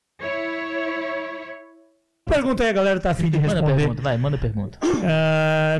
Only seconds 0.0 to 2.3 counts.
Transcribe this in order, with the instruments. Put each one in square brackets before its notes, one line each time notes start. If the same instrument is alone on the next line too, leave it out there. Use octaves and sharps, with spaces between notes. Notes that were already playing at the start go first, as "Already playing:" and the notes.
[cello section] E4 C#5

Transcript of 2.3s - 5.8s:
pergunta aí, a galera tá afim de Manda responder. pergunta, vai, manda pergunta. Ah,